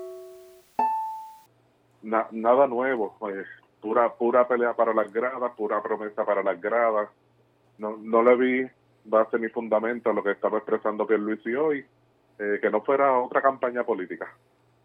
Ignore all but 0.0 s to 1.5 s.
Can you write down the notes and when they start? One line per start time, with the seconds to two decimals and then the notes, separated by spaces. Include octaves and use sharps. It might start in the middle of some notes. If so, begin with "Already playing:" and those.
Already playing: F#4 E5
0.79 A5